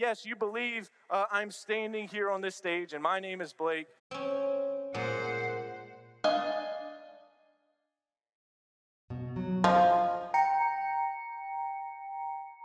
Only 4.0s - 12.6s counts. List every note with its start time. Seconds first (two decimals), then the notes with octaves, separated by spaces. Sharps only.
4.11 C4 C#4
4.94 A#2 G#3 C5 F#5
6.24 D4 D#5 F5 G#5
9.10 B2
9.36 F#3
9.64 F3 D#5
10.34 G5 A#5 C#7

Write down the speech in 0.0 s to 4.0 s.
yes, you believe uh, I'm standing here on this stage and my name is Blake,